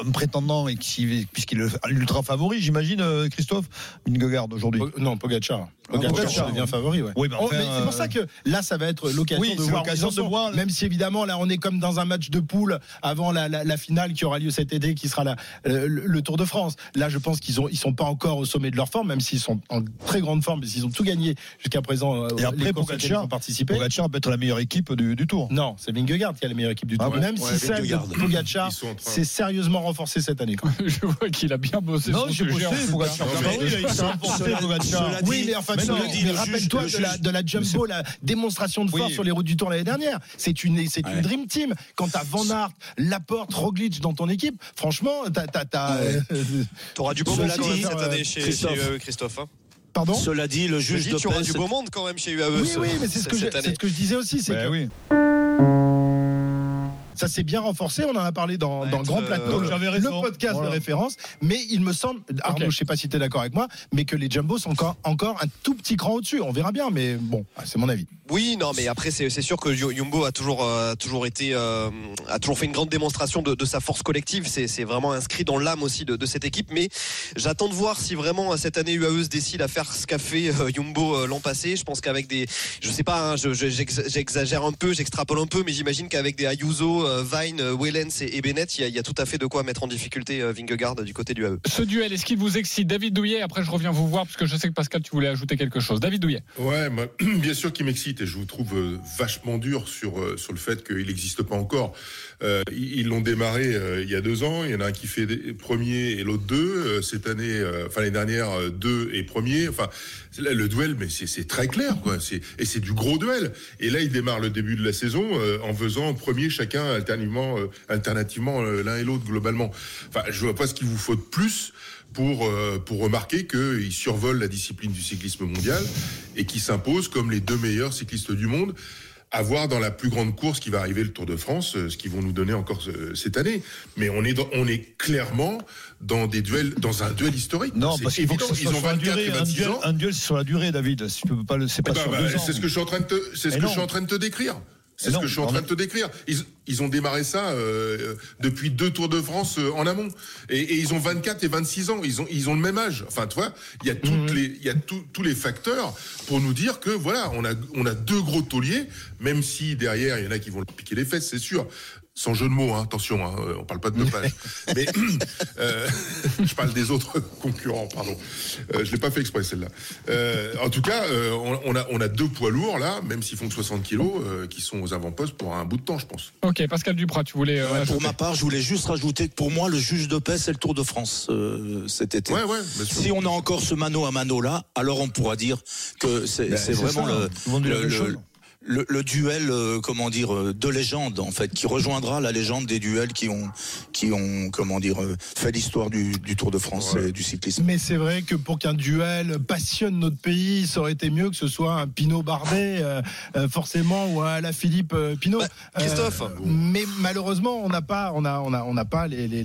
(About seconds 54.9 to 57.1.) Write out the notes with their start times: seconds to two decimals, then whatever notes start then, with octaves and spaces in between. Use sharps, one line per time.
55.11 D4
55.59 C#3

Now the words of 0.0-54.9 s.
un prétendant et qu'il- puisqu'il est l'ultra favori, j'imagine, euh, Christophe, Vingegaard aujourd'hui. Non, Pogacar. Pogacar, Pogacar, devient favori. Ouais. Oui, mais Oh, mais c'est pour euh, ça que là, ça va être l'occasion Oui, de voir. ils de. Même si évidemment, là, on est comme dans un match de poule avant la, la, la finale qui aura lieu cet été, qui sera la, euh, le, le Tour de France. Là, je pense qu'ils ont, ils sont pas encore au sommet de leur forme, même s'ils sont en très grande forme, mais s'ils ont tout gagné jusqu'à présent. euh, Et après, ils Pogacar, ont participé. Pogacar peut être la meilleure équipe du, du tour. Non, c'est Vingegaard qui a la meilleure équipe du Ah Tour. bon même Ouais, si celle de Pogacar Ils s'est sérieusement renforcée cette année. Je vois qu'il a bien bossé Non, son j'ai sujet bossé, Pogacar. Bah oui, mais enfin, rappelle-toi de la, Jumbo, la démonstration de force sur les routes du Tour l'année dernière. C'est une, c'est une dream team. Quand t'as Van Aert, Laporte, Roglic dans ton équipe, franchement, t'as, t'as, euh, T'auras du beau cette euh, année chez, Christophe. Pardon? Cela dit, le juge de paix, du beau monde quand même chez UAE. Oui, ce- oui, mais c'est ce que, je, ce que je disais aussi, c'est Ben que oui.